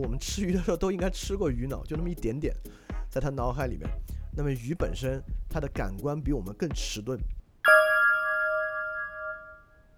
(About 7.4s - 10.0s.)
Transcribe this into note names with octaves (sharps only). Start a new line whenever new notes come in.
D#5 D6 F6 G#6